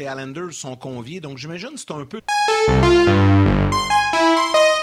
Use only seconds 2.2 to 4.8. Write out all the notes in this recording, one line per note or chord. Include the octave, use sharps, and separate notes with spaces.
G#5
A4
C2
F4
G2
G1
C6
G#5
E4
C6
D#5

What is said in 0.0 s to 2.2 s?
Islanders sont conviés. Donc, j'imagine que c'est un peu